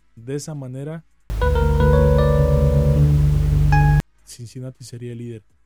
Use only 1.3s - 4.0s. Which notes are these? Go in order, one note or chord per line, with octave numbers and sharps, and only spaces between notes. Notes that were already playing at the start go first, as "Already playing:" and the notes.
Already playing: G#1
D2 B4
A#4
D2
D2 B4
C#5
D2
D2 D5
C#3
D2
D2
D3
G1
G1
G1
D3 G#5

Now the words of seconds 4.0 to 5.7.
Cincinnati sería el líder.